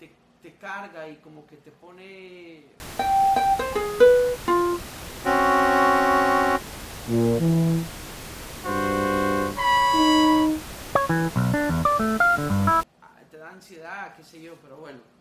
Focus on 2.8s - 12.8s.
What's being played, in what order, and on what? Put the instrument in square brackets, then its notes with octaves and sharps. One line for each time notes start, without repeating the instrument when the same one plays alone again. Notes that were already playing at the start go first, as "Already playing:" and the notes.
[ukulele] G5
G5
C5
G#4
B4
F4
[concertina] C4 C#4 F#4
[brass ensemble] A#2
E3
[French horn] G2 [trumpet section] F#4 C5
[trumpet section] C#5 B5
[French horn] D#4
[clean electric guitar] C#5
E3
B1
D4
E2
D5
A3
F5
D3
G2
E4